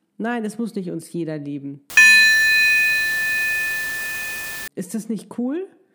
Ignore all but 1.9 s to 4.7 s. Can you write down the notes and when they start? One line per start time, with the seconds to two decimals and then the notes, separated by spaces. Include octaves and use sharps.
1.97 A6 D#7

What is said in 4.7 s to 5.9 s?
Ist das nicht cool?